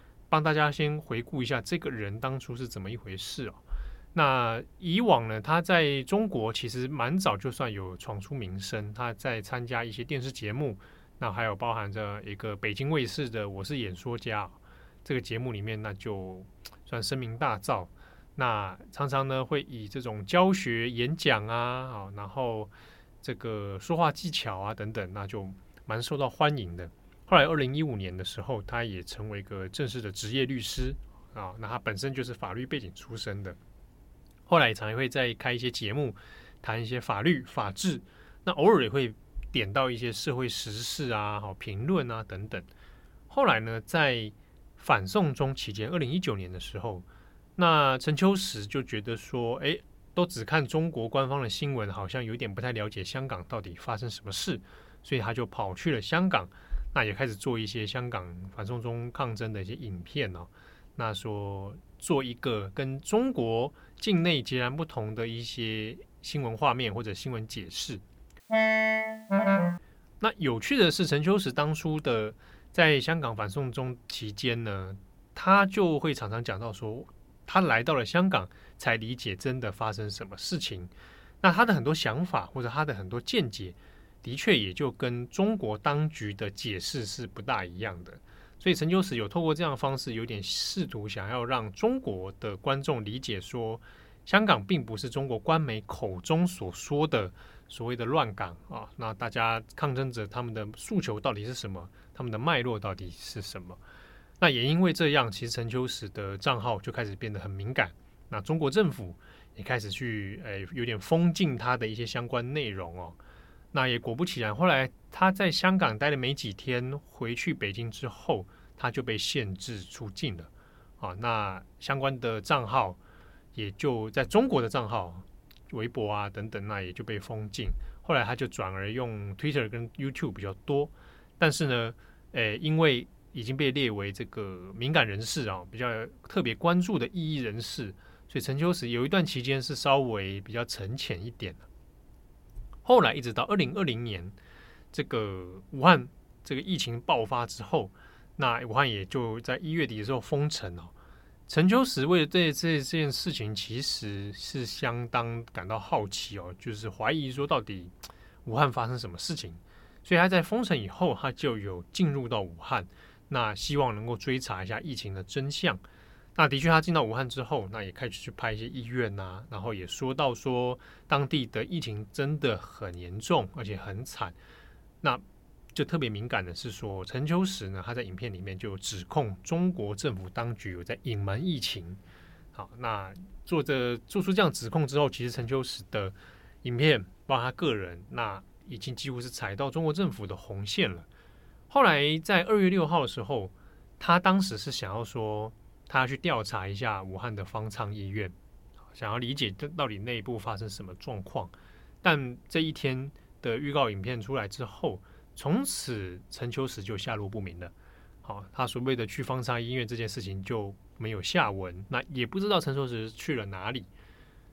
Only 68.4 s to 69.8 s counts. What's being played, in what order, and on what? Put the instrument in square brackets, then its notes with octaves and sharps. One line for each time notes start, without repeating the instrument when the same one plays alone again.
[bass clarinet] A3
G3
A3
G3
F3